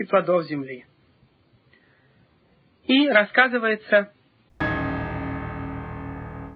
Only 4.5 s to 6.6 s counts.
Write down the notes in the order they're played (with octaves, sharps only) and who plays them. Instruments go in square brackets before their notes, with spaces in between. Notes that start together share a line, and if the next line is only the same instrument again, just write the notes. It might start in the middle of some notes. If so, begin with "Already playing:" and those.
[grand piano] D#1 A1 D#4 G#6